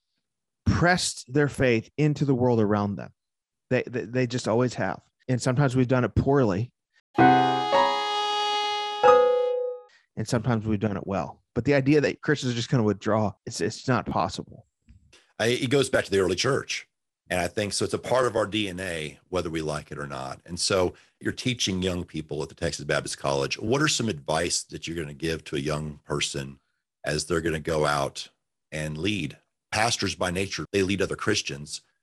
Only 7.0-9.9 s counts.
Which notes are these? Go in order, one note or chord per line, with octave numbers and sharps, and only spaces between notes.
C3 E4 G#4 F#5
C#5 A#5 B5
B4 C5 G#5 D#6